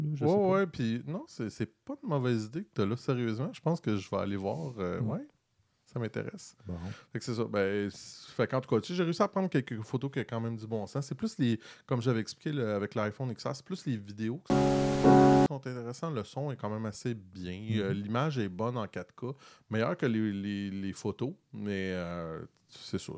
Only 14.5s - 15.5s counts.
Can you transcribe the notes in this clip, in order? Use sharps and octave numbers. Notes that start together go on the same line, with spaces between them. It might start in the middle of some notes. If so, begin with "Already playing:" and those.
Already playing: C#3 G#3 C#4 F#4
C#3 G#3 C#4 F#4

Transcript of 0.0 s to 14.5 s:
Là, je sais ouais, pas. ouais, puis non, c'est pas une mauvaise idée que tu là, sérieusement. Je pense que je vais aller voir. euh, Mm. Ouais, ça m'intéresse. Bon. Fait que c'est ça. Ben, c'est- fait qu'en tout cas, j'ai réussi à prendre quelques photos qui ont quand même du bon sens. C'est plus les, comme j'avais expliqué le- avec l'iPhone XR, c'est plus les vidéos qui